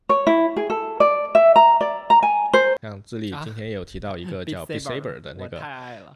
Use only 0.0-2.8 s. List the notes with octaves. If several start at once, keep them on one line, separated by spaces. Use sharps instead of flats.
C#5
E4
G#4
A4
D5
E5
A#5
D5
A#5
G#5
C5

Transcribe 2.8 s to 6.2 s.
像智利啊今天也有提到一个 叫 Beat Saber 的那我个，太爱了。